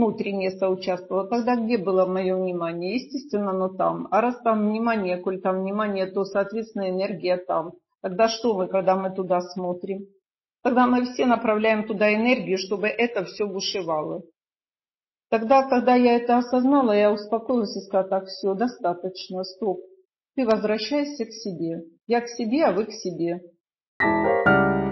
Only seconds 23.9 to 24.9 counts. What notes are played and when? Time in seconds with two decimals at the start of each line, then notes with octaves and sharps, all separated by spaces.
24.00 E1 E4 A5 D6 A#6 B6
24.23 G4 A#4 C5 C#5 F5
24.45 C#2 G3 E4 D5 F#5 F6